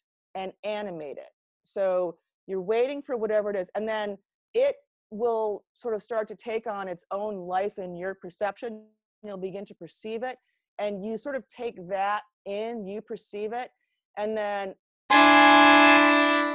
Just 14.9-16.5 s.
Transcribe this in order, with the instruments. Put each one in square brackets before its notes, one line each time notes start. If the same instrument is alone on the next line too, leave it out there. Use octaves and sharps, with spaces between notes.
[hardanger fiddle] D4 E4 [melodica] G#5 C6